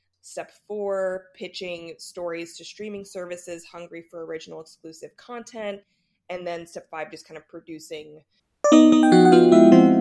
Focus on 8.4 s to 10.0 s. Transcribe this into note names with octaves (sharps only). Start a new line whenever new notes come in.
D5
B3 D#4 D#5
B3 D#4 D#5
G5
F3 F#4 F#5
F#5
B3 F4 F5
G#3 E4 E5
F3 C4 C5